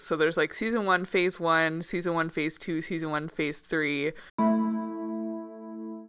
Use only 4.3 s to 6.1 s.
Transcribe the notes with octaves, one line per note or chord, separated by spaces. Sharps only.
A3 E4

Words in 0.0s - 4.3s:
So there's like season one phase one season one phase two season one phase three